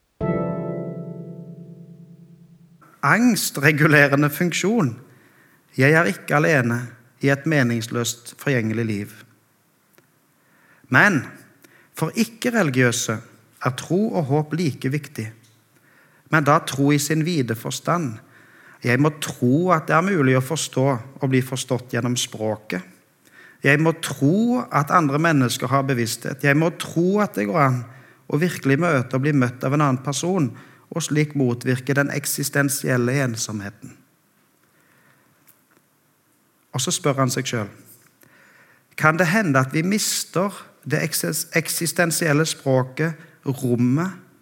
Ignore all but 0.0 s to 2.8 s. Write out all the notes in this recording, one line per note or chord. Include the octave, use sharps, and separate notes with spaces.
C#3 E3 F3 G3 A4 E5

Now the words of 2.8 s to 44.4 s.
angstregulerende funksjon. Jeg er ikke alene i et meningsløst, forgjengelig liv. Men for ikke-religiøse er tro og håp like viktig. Men da tro i sin vide forstand. Jeg må tro at det er mulig å forstå og bli forstått gjennom språket. Jeg må tro at andre mennesker har bevissthet. Jeg må tro at det går an å virkelig møte og bli møtt av en annen person, og slik motvirke den eksistensielle ensomheten. Og så spør han seg sjøl kan det hende at vi mister det eksistensielle språket, rommet